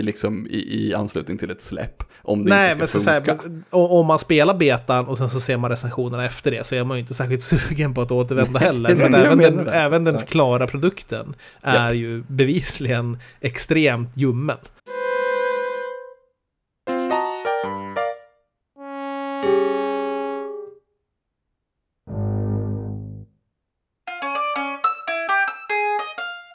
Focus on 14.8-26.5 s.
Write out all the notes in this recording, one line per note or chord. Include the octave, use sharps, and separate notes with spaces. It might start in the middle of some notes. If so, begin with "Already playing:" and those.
B4 C5
C4 F4 C5
F#4 D#5 A5 A#5
A#4 D5 G5
G2 B5
A#4 D5 F5
C#4
G3 G4 G#4
G#1
F4
C#4
D5
C#4
E6
E4
G4
E6
G#4
D#5
F5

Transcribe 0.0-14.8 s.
liksom, i, i anslutning till ett släpp. Om det Nej, inte men ska här, funka. men, o- om man spelar betan och sen så ser man recensionerna efter det så är man ju inte särskilt sugen på att återvända heller. för men även, den, även den klara produkten är ju bevisligen extremt ljummen.